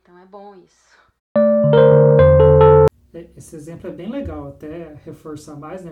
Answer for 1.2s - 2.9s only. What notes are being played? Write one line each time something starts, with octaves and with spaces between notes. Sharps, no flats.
A3 D5
D3
A#4
C5
D3
E2 C5
A4
D3
A4